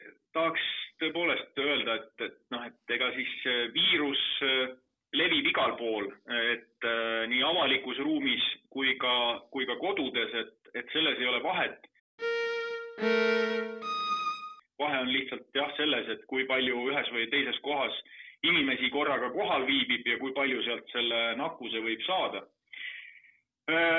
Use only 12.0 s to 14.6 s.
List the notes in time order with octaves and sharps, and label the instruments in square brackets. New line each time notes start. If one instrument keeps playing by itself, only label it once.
[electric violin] A#4
A3 A#4
D#6